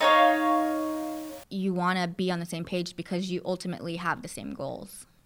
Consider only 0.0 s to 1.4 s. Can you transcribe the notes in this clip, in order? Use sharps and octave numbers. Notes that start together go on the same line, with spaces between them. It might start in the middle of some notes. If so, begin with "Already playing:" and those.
D#4 C#5 F5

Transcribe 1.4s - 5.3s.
you want to be on the same page because you ultimately have the same goals.